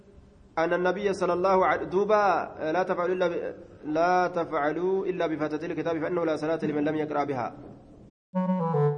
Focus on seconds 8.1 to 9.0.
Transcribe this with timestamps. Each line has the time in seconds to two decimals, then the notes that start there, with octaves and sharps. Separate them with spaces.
8.35 F#3
8.47 F#3
8.60 E3
8.74 D3